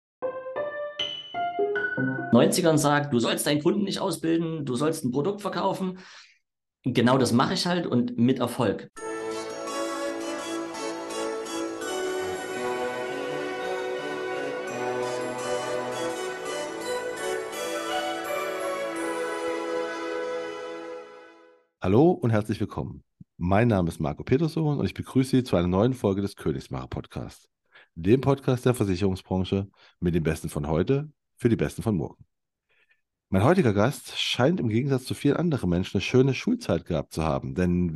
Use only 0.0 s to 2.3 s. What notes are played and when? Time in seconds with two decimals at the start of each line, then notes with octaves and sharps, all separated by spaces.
0.22 C5
0.56 D5
0.99 F#7
1.34 F5
1.59 G#4
1.75 F#6
1.97 C3
2.18 F4